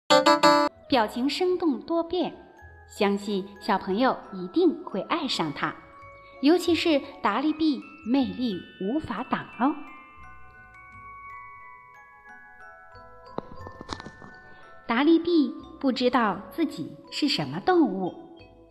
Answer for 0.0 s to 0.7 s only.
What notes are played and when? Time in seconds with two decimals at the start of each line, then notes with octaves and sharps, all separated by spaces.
0.11 C4 D4
0.26 D4 E4
0.43 D4 E4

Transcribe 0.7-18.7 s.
表情生动多变，相信小朋友一定会爱上它。尤其是达利币，魅力无法挡哦。达利币不知道自己是什么动物。